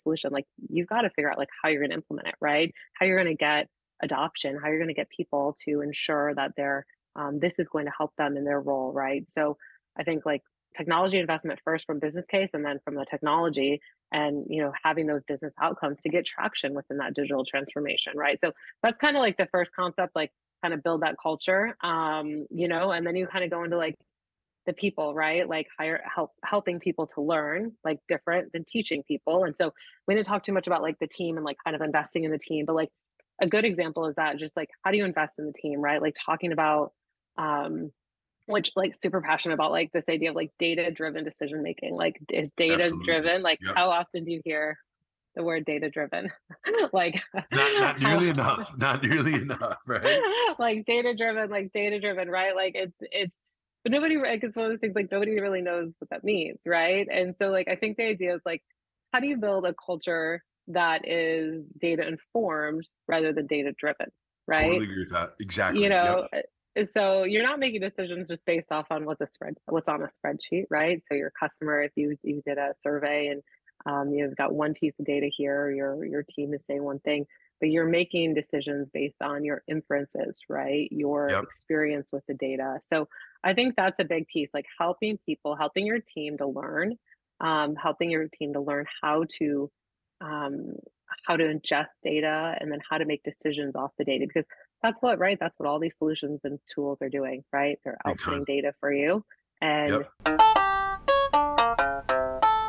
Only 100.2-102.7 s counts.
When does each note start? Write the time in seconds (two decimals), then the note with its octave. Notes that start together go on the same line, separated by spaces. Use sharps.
100.26 D#3
100.39 A4
100.56 G4
101.08 C#5
101.33 D4
101.58 A#3
101.79 C#3
102.09 C3
102.42 A4